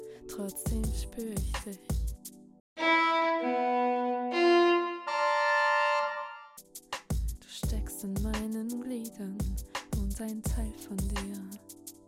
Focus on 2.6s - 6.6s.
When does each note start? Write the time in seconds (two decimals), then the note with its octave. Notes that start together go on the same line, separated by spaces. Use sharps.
2.78 E4
3.40 B3
4.32 F4
5.07 D5 A5 A#5 C6 F6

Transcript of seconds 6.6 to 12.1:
Du steckst in meinen Gliedern und ein Teil von dir